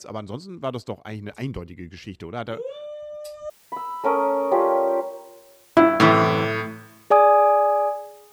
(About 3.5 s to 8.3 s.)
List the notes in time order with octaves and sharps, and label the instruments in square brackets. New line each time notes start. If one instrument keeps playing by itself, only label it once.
[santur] B5 E6
A3 C#4 A#4 D#6
G3 C#4 F4 G4
[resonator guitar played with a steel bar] G2 [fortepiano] E4
[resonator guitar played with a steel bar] F#2 C3 E3 [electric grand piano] A2
[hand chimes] G#4 D5 G#5 D#6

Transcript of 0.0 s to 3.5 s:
Aber ansonsten war das doch eigentlich eine eindeutige Geschichte, oder? Hat er,